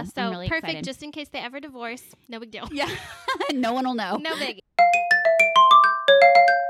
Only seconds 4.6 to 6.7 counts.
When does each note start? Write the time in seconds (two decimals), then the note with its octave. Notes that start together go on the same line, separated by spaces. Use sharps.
4.79 F5
4.94 D#7
5.11 A6
5.25 E5
5.40 D7
5.56 C6
5.71 D6
5.84 G6
6.08 C#5
6.22 F5
6.35 F5
6.48 G6